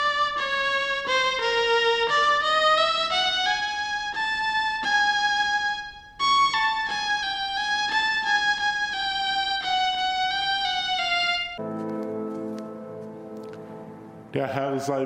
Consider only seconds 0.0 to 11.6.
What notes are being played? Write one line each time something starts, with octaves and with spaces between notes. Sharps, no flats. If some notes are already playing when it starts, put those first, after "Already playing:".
Already playing: D5
C#5
C5
A#4
D5
D#5
E5
F#5
G#5
A5
G#5
C#6
A5
G#5
G5
G#5
A5
G#5
G#5
G5
F#5
F#5
G5
F#5
F5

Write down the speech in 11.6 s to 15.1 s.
Der Herr sei